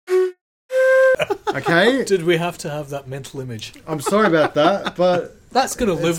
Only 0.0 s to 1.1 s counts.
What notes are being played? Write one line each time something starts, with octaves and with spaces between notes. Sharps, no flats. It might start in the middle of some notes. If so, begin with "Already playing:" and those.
F#4
C5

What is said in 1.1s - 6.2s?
Okay, Did we have to have that mental image? I'm sorry about that, but That's going to live